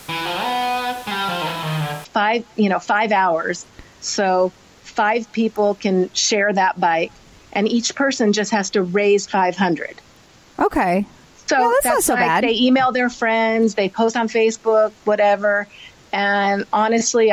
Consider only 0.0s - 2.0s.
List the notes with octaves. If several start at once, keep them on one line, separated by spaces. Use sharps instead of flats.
E3
F3
B3
G#3
G3
F3
D#3
E3
D#3
D3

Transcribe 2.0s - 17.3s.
five you know five hours. So five people can share that bike, and each person just has to raise five hundred. Okay. So Yeah, that's not so like bad. They email their friends, they post on Facebook, whatever. And honestly,